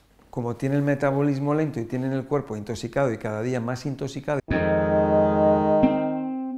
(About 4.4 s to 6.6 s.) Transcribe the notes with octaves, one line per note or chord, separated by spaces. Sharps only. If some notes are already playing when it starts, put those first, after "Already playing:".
F2 D#3 G#3
C4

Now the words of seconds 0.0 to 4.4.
como tiene el metabolismo lento y tienen el cuerpo intoxicado y cada día más intoxicado